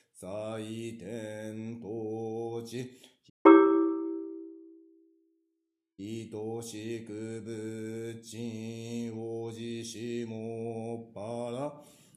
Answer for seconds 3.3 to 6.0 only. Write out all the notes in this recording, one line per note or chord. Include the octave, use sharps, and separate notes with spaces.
E4 G4 C#5 A#5 D6 E6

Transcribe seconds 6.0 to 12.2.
等しく仏鎮を自しもっぱら、